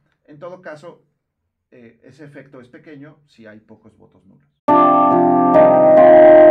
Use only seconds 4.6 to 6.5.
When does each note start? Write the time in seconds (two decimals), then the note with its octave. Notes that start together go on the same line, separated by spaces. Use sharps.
4.68 C3 F3 D4
5.11 C3 F3
5.54 C3 D#3 G3 D#4
5.97 C3 D#3 G3 F4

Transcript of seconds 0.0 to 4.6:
en todo caso, eh, ese efecto es pequeño si hay pocos votos nulos.